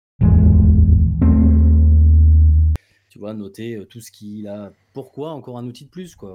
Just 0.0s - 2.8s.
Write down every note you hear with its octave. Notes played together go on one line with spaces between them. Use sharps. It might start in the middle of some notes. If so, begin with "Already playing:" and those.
D1 G#1 E2 G#3
D#2 A3 C4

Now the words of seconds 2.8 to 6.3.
Tu vois, noter tout ce qu'il a. Pourquoi encore un outil de plus, quoi.